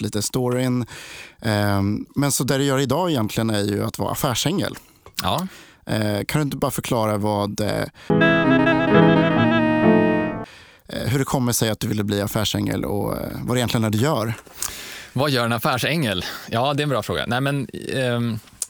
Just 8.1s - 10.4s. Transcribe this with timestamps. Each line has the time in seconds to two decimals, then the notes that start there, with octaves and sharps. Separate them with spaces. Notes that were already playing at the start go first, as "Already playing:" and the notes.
Already playing: C3 E3 G#3
8.21 E4
8.44 C3 D#4
8.50 E4
8.59 D#4
8.66 E4
8.73 D#4
8.80 E4
8.87 D#4
8.90 E3 G#3 E4
9.02 D#4
9.08 E4
9.16 D#4
9.23 E4
9.30 D#4
9.36 A#2 E4
9.44 D#4
9.51 E4
9.59 D#4
9.83 F3 A3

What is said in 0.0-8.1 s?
lite storyn. Um, men så det du gör idag egentligen är ju att vara affärsängel. Ja. Uh, kan du inte bara förklara vad, uh,